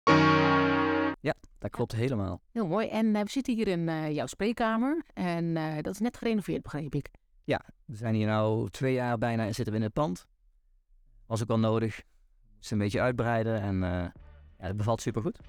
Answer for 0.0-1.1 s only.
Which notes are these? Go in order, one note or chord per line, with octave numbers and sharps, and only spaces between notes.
F#2 D#3 C#4 A#4 C#6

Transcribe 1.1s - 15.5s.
Ja, dat klopt helemaal. Heel mooi. En eh, we zitten hier in eh, jouw spreekkamer en eh, dat is net gerenoveerd, begreep ik. We zijn hier nu twee jaar bijna en zitten we in het pand. Was ook wel nodig. Moesten een beetje uitbreiden en eh, ja, het bevalt supergoed.